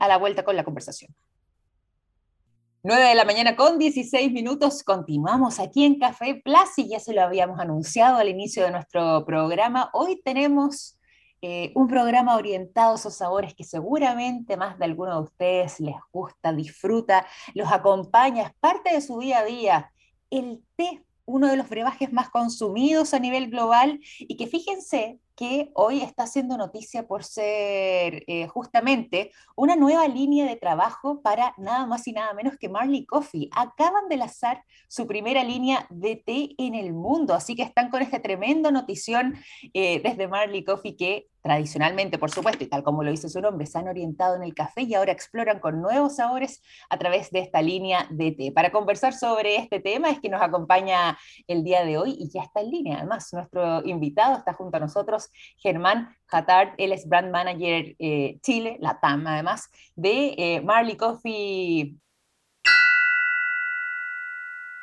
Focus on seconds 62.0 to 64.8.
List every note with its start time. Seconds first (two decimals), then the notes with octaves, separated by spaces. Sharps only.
62.65 F6 F#6 G#6 B6 E7 F7